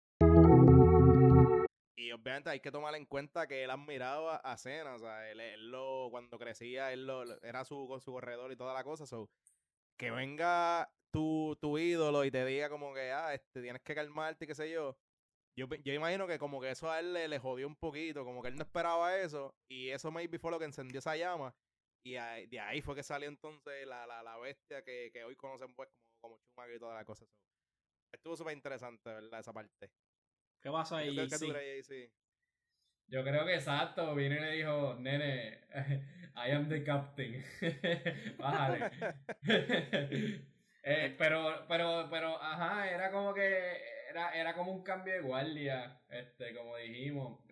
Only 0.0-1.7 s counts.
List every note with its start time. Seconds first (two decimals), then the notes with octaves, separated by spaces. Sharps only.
0.21 E2 E4 G#4
0.37 E3
0.44 F#4 A4
0.52 C3
0.68 E2 F#4 A4
0.83 E2
0.99 C3
1.15 C3
1.30 E2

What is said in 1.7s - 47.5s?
Y obviamente hay que tomar en cuenta que él admiraba a Cena, o sea, él, él lo, cuando crecía, él lo, era su, con su corredor y toda la cosa, so, que venga tu, tu ídolo y te diga como que, ah, este, tienes que calmarte y qué sé yo. Yo, yo imagino que como que eso a él le, le jodió un poquito, como que él no esperaba eso, y eso maybe fue lo que encendió esa llama, y de ahí fue que salió entonces la, la, la bestia que, que hoy conocen pues como, como Schumacher y toda la cosa. So, estuvo súper interesante, ¿verdad? Esa parte. ¿Qué pasó ahí? ¿Qué, qué tú Sí. crees, sí. Yo creo que exacto, vino y le dijo, nene, I am the captain. Bájale. Eh, pero, pero, pero, ajá, era como que, era, era como un cambio de guardia, este, como dijimos.